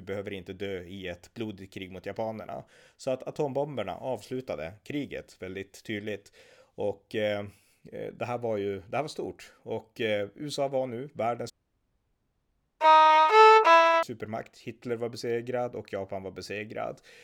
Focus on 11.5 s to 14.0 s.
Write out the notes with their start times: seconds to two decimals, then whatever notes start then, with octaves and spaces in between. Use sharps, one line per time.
12.83 D#4
13.32 A4
13.65 E4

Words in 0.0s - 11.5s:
vi behöver inte dö i ett blodigt krig mot japanerna. Så att atombomberna avslutade kriget väldigt tydligt. Och Eh, Eh, det här var ju, det här var stort och eh, USA var nu världens